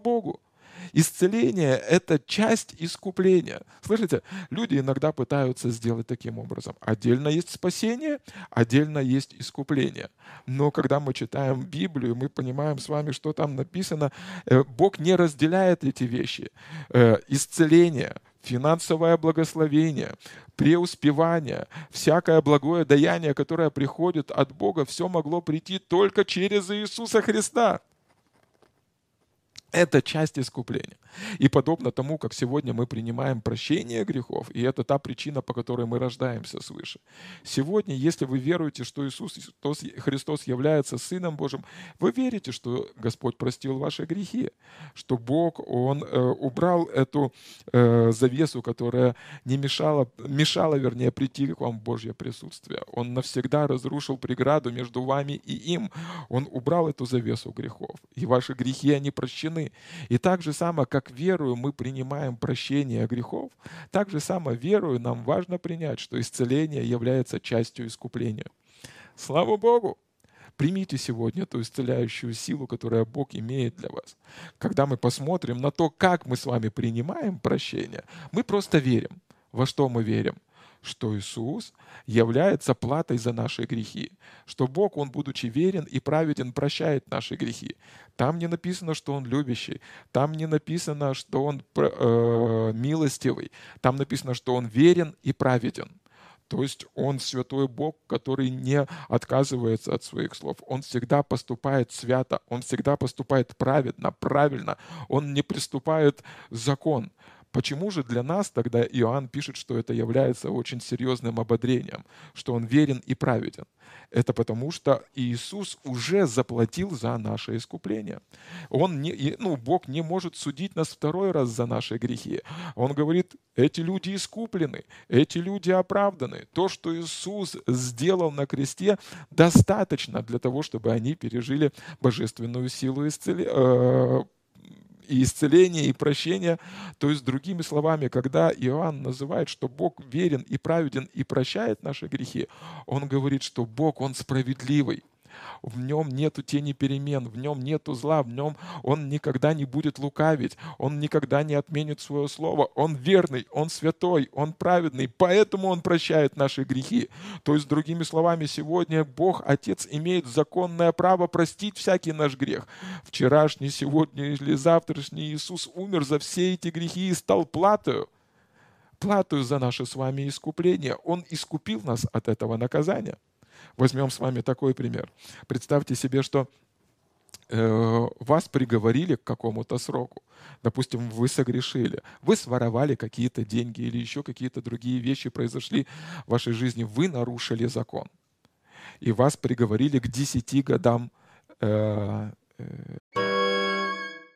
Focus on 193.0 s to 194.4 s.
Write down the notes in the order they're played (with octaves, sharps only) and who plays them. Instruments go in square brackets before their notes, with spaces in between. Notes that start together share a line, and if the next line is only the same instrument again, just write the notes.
[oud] E3 D#4 B4 [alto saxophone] G3 [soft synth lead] C#6 [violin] G#6 C#7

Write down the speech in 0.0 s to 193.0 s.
Богу! Исцеление— это часть искупления. Слышите, люди иногда пытаются сделать таким образом. Отдельно есть спасение, отдельно есть искупление. Но когда мы читаем Библию, мы понимаем с вами, что там написано. Э, Бог не разделяет эти вещи. Э, исцеление, финансовое благословение, преуспевание, всякое благое даяние, которое приходит от Бога, все могло прийти только через Иисуса Христа. Это часть искупления. И подобно тому, как сегодня мы принимаем прощение грехов, и это та причина, по которой мы рождаемся свыше. Сегодня, если вы веруете, что Иисус Христос является Сыном Божьим, вы верите, что Господь простил ваши грехи, что Бог, Он э, убрал эту э, завесу, которая не мешала, мешала, вернее, прийти к вам в Божье присутствие. Он навсегда разрушил преграду между вами и им. Он убрал эту завесу грехов. И ваши грехи, они прощены стороны. И так же само, как верую, мы принимаем прощение грехов, так же само верую, нам важно принять, что исцеление является частью искупления. Слава Богу! Примите сегодня эту исцеляющую силу, которую Бог имеет для вас. Когда мы посмотрим на то, как мы с вами принимаем прощение, мы просто верим. Во что мы верим? Что Иисус является платой за наши грехи, что Бог, Он, будучи верен и праведен, прощает наши грехи. Там не написано, что Он любящий, там не написано, что Он э, милостивый, там написано, что Он верен и праведен. То есть он святой Бог, который не отказывается от своих слов. Он всегда поступает свято, он всегда поступает праведно, правильно. Он не приступает закон. Почему же для нас тогда Иоанн пишет, что это является очень серьезным ободрением, что он верен и праведен? Это потому, что Иисус уже заплатил за наше искупление. Он не, ну, Бог не может судить нас второй раз за наши грехи. Он говорит, эти люди искуплены, эти люди оправданы. То, что Иисус сделал на кресте, достаточно для того, чтобы они пережили божественную силу исцеления и исцеление, и прощение. То есть, другими словами, когда Иоанн называет, что Бог верен и праведен и прощает наши грехи, он говорит, что Бог, Он справедливый в нем нету тени перемен, в нем нету зла, в нем он никогда не будет лукавить, он никогда не отменит свое слово, он верный, он святой, он праведный, поэтому он прощает наши грехи. То есть, другими словами, сегодня Бог, Отец, имеет законное право простить всякий наш грех. Вчерашний, сегодня или завтрашний Иисус умер за все эти грехи и стал платою платою за наше с вами искупление. Он искупил нас от этого наказания. Возьмем с вами такой пример. Представьте себе, что э, вас приговорили к какому-то сроку. Допустим, вы согрешили, вы своровали какие-то деньги или еще какие-то другие вещи произошли в вашей жизни, вы нарушили закон. И вас приговорили к 10 годам э, э,